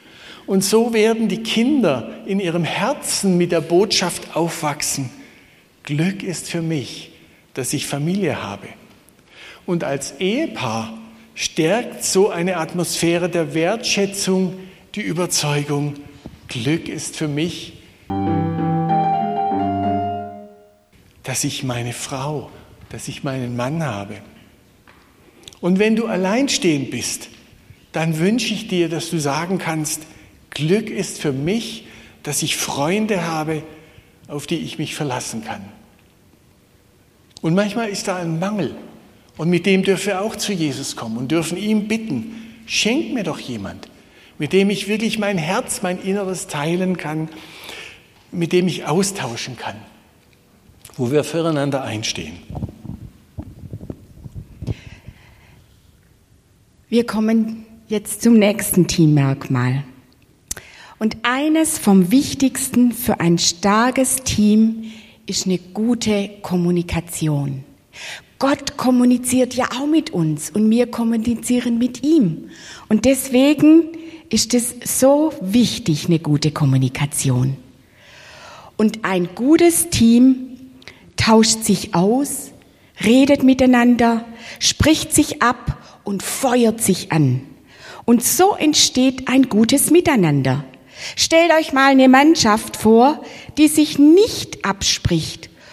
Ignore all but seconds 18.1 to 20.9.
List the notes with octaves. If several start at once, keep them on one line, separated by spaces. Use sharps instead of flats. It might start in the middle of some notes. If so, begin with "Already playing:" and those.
Already playing: G2 G5
E3
E3
G#3 G5
G5
F5
G#3
G5
G2
F5
G#3 F5